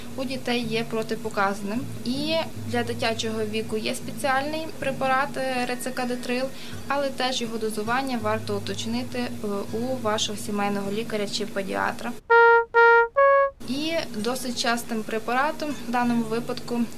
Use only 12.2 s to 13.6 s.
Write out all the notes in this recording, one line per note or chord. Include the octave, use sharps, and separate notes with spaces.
A#4
A#4
C#5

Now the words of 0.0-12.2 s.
у дітей є протипоказаним. І для дитячого віку є спеціальний препарат е, рецикадетрил, але теж його дозування варто уточнити е, у вашого сімейного лікаря чи педіатра.